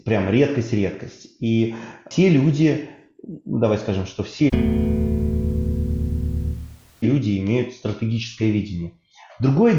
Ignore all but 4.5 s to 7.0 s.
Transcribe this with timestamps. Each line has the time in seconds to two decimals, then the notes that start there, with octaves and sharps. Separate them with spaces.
4.52 D1 E2 B2 A3